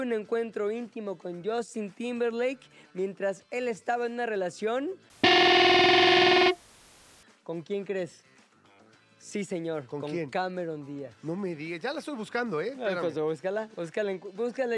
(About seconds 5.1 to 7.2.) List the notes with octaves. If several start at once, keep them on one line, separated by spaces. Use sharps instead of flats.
F4 F#4